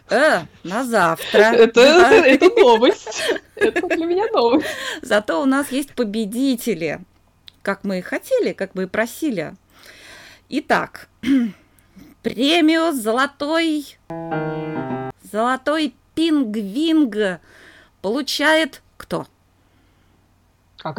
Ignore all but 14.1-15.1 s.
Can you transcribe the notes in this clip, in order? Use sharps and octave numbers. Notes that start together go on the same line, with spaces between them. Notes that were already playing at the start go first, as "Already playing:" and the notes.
Already playing: E3
D#3
C3
C3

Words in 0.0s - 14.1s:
Э, на завтра. Это, Да. это новость. Это для меня новость. Зато у нас есть победители, как мы и хотели, как мы и просили. Итак, премию «Золотой,